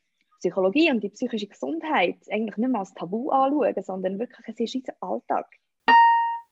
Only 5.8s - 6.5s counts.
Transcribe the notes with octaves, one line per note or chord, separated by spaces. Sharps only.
A#5